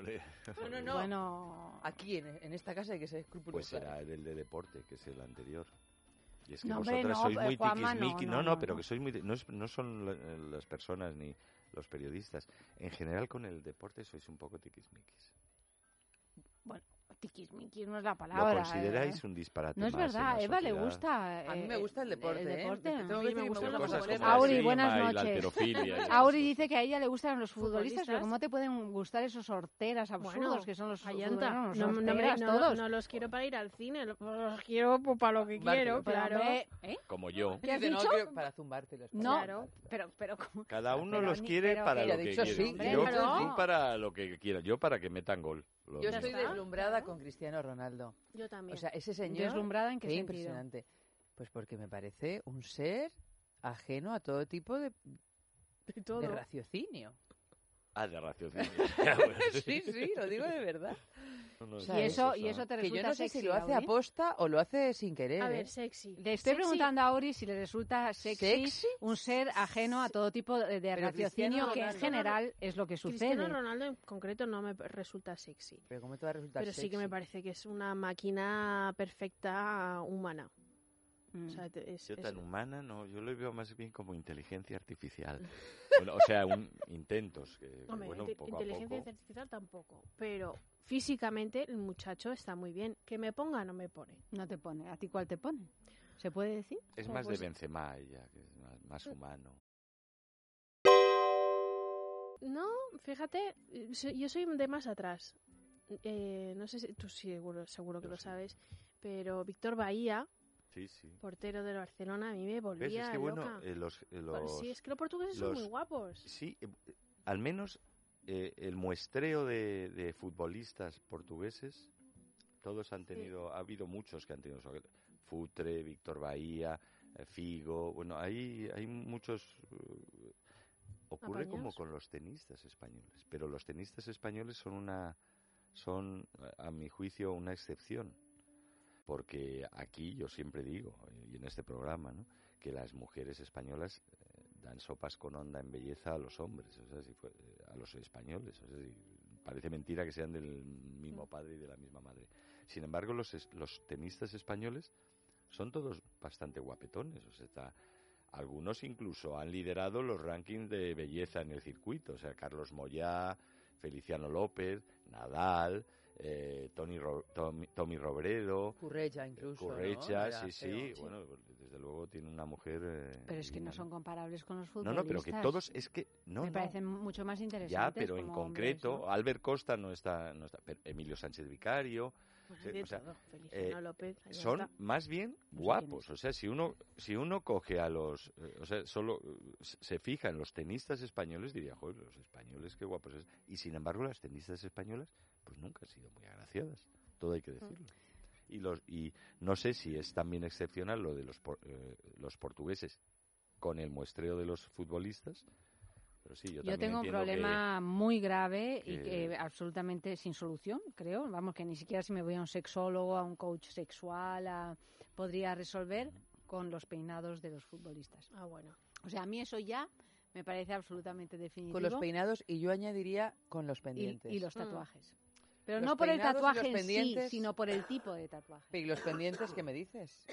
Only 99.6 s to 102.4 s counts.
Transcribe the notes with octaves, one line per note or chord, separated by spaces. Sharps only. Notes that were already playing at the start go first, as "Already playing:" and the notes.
G4 B4 D5 F#5 C6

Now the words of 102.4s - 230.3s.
No, fíjate, eh, yo soy de más atrás. Eh, no sé si tú seguro, seguro que Yo lo sí. sabes, pero Víctor Bahía, Sí, sí. portero del Barcelona, a mí me ¿Ves? volvía Es que bueno, eh, los, eh, los- sí, es que los portugueses son muy guapos. Sí, eh, al menos eh, el muestreo de, de futbolistas portugueses, todos han tenido, ha habido muchos que han tenido, Futre, Víctor Bahía, Figo, bueno, hay, hay muchos... ocurre como con los tenistas españoles, pero los tenistas españoles son una, son, a mi juicio, una excepción. Porque aquí yo siempre digo, y en este programa, ¿no? que las mujeres españolas eh, dan sopas con onda en belleza a los hombres, o sea, si fue- eh, a los españoles. O sea, si- parece mentira que sean del mismo padre y de la misma madre. Sin embargo, los, los tenistas españoles son todos bastante guapetones. O sea, está, algunos incluso han liderado los rankings de belleza en el circuito. O sea, Carlos Moyá, Feliciano López, Nadal, eh, Tony Ro- Tommy, Tommy Robredo, Currecha incluso. ¿no? Currecha, sí, sí. Bueno, desde luego tiene una mujer. eh, Pero es que no son comparables con los No, futbolistas. no, pero que todos es que no, Me no. parecen mucho más interesantes. Ya, pero en concreto, hombres, ¿no? Albert Costa no está, no está, pero Emilio Sánchez Vicario, Pues de o sea, eh, López, ahí son está. más bien No quién guapos. O sea, si uno, si uno coge a los, eh, o sea, solo eh, se fija en los tenistas españoles, diría, joder, los españoles qué guapos es. Y sin embargo, las tenistas españolas, pues nunca han sido muy agraciadas. Todo hay que decirlo. Y los, y no sé si es también excepcional lo de los, por- eh, los portugueses con el muestreo de los futbolistas. Pero sí, yo, Yo tengo un que- problema muy grave y que- absolutamente sin solución, creo. Vamos, que ni siquiera si me voy a un sexólogo, a un coach sexual, a- podría resolver con los peinados de los futbolistas. Ah, bueno. O sea, a mí eso ya me parece absolutamente definitivo. Con los peinados y yo añadiría con los pendientes. y los Mm. Pero Los no por el tatuaje en sí, sino por el tipo de tatuaje. ¿Y los pendientes qué me dices?